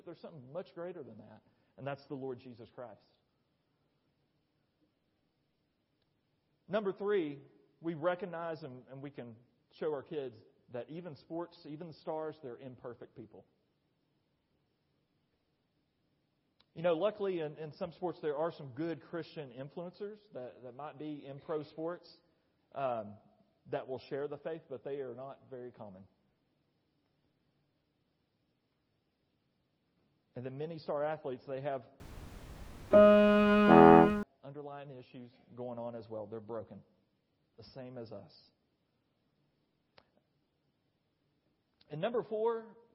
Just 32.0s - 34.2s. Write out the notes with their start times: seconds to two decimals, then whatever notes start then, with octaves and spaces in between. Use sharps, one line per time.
32.93 G#3 D#5
33.68 E2